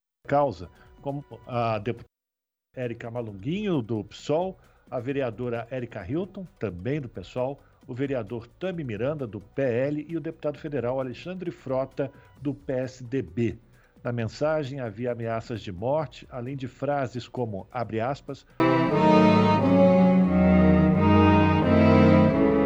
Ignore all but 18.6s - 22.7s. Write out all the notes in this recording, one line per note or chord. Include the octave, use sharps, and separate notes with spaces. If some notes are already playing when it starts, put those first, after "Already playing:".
Already playing: C3 E3 C4 E4
G#2 D#3 F#3 A3 D#4
C3 F#3 C#4
E2 D#3 F#3
F#2 D#3 G#3 D#4
F#2 D#3 A3 C4 E4
C#2 C#3 E3 A3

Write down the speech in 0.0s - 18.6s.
a causa como a deputada Érica Malunguinho, do PSOL, a vereadora Érica Hilton, também do PSOL, o vereador Tami Miranda, do PL, e o deputado federal Alexandre Frota, do PSDB. Na mensagem havia ameaças de morte, além de frases como, abre aspas,